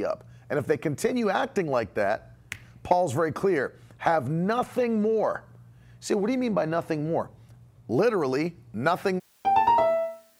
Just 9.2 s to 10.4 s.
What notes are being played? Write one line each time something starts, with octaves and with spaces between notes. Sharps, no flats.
G5
A5
A#5
E5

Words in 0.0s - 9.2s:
up. And if they continue acting like that, Paul's very clear have nothing more. See, what do you mean by nothing more? Literally, nothing